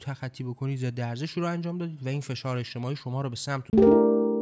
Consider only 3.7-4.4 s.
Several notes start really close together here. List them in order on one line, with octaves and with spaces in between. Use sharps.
A3 G4 A#4 D4 E4